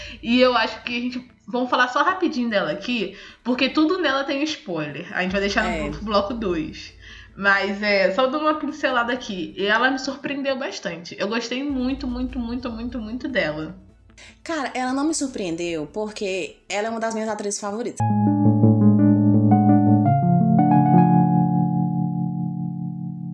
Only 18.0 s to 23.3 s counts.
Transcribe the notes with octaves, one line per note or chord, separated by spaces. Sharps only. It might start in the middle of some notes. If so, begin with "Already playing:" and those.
Already playing: A2 G#5
G#3
D4
A2
A2
G#3
D4
A2
A2
G#3 F#5
D4
A2
C#3 F5
F3
A3
D4 F#5
G#5
C#3
F#5
F3 G#5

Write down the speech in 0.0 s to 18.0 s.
E eu acho que a gente. Vamos falar só rapidinho dela aqui, porque tudo nela tem spoiler. A gente vai deixar É. no bloco 2. Mas é, só dando uma pincelada aqui. E ela me surpreendeu bastante. Eu gostei muito, muito, muito, muito, muito dela. Cara, ela não me surpreendeu porque ela é uma das minhas atrizes favoritas.